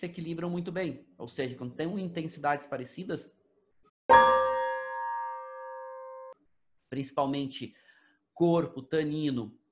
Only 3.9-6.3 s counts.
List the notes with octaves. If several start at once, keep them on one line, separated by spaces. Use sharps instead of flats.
C5 A#5 D6 G#6